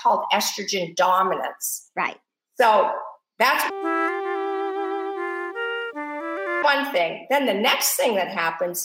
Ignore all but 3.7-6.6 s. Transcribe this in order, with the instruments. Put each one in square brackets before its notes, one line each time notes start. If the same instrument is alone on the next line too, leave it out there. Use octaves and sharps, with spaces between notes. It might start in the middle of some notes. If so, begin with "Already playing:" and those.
Already playing: [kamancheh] G4
[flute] E4
F4
F4
E4
E4
F4
A#4
[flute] D4 [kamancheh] D5
[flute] E4
G4
F4